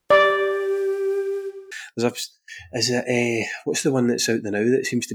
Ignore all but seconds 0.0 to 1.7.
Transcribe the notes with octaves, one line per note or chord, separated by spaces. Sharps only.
G4 D5